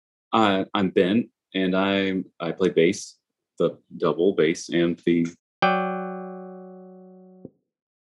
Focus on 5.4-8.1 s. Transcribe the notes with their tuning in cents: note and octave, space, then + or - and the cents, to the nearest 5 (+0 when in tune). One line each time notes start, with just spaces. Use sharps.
F#3 +0 D5 +0 G5 +0